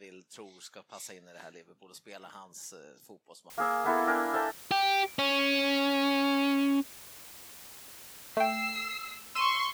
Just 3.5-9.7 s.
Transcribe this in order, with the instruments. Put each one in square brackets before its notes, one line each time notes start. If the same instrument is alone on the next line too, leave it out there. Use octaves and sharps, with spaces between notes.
[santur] A#3 G#4 E6
A#3 B3 E4 A4
D4 A#4 G5 G#5
A4 E5 G5 A5
[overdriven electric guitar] G4
C#4
[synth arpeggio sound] A3 G5 [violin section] E6 C7
[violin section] C6 C#6 [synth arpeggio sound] E6 D#7 E7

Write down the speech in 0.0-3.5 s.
vill, tror ska passa in i det här Liverpool och spela hans eh, fotboll som